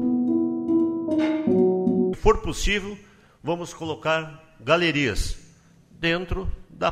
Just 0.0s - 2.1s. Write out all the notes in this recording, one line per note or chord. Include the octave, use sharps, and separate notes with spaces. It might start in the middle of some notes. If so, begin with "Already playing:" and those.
Already playing: B3 E4
E4
E4
D#4
F#3
F#3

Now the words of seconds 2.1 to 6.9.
for possível, vamos colocar galerias dentro da